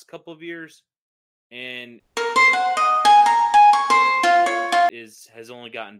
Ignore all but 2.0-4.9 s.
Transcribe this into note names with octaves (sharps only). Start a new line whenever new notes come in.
A#4
C5
F#5
D#5
G#5
A#5
G#5
C#6
C5
F4
C#5
F4